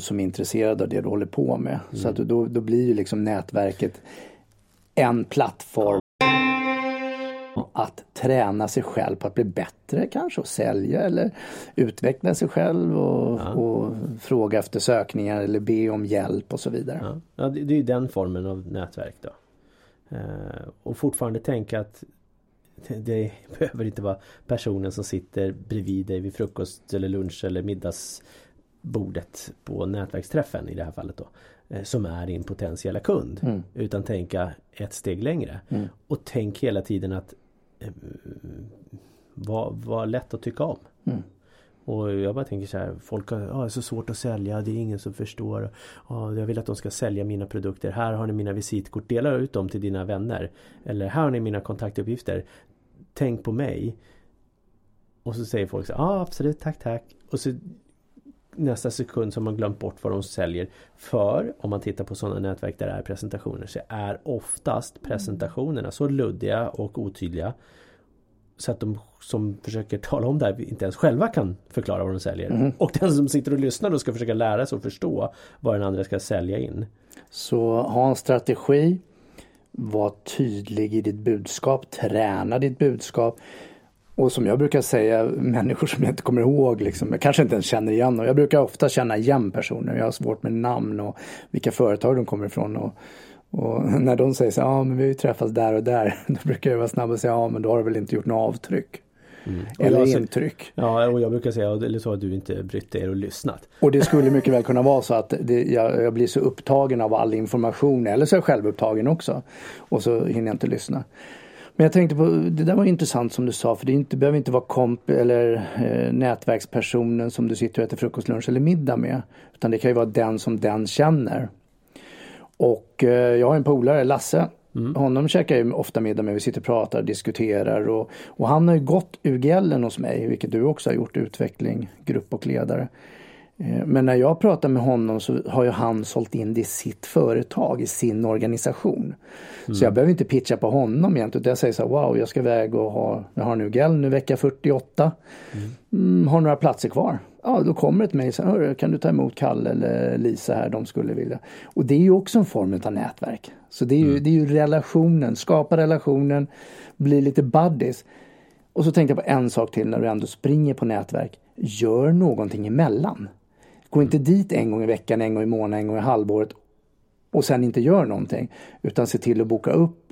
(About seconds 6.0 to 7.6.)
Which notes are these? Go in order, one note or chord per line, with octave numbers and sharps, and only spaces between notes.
C4